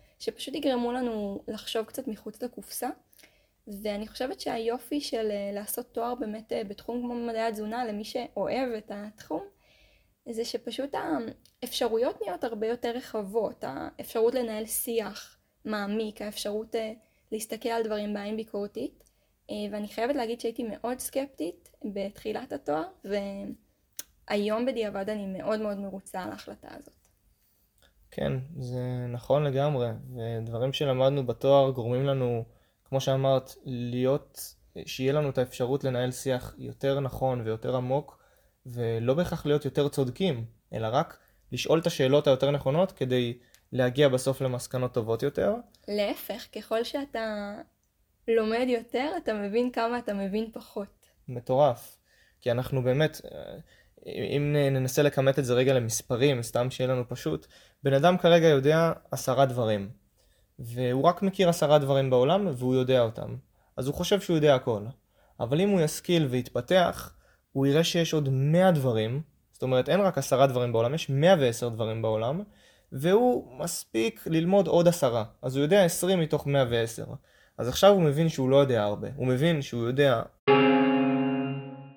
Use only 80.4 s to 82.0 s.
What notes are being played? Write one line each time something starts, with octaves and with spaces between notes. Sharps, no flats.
C#3 C4 C#4 G#4 G#5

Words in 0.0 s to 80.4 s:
שפשוט יגרמו לנו לחשוב קצת מחוץ לקופסה. ואני חושבת שהיופי של אה, לעשות תואר באמת אה, בתחום כמו מדעי התזונה למי שאוהב את התחום זה שפשוט האפשרויות נהיות הרבה יותר רחבות, האפשרות לנהל שיח מעמיק, האפשרות אה, להסתכל על דברים בעין ביקורתית ואני חייבת להגיד שהייתי מאוד סקפטית בתחילת התואר והיום בדיעבד אני מאוד מאוד מרוצה על ההחלטה הזאת. כן, זה נכון לגמרי, ודברים שלמדנו בתואר גורמים לנו כמו שאמרת, להיות, שיהיה לנו את האפשרות לנהל שיח יותר נכון ויותר עמוק, ולא בהכרח להיות יותר צודקים, אלא רק לשאול את השאלות היותר נכונות כדי להגיע בסוף למסקנות טובות יותר. להפך, ככל שאתה לומד יותר, אתה מבין כמה אתה מבין פחות. מטורף. כי אנחנו באמת, אם ננסה לכמת את זה רגע למספרים, סתם שיהיה לנו פשוט, בן אדם כרגע יודע עשרה דברים. והוא רק מכיר עשרה דברים בעולם והוא יודע אותם. אז הוא חושב שהוא יודע הכל. אבל אם הוא ישכיל ויתפתח, הוא יראה שיש עוד מאה דברים, זאת אומרת אין רק עשרה דברים בעולם, יש מאה ועשר דברים בעולם, והוא מספיק ללמוד עוד עשרה. אז הוא יודע עשרים מתוך מאה ועשר. אז עכשיו הוא מבין שהוא לא יודע הרבה. הוא מבין שהוא יודע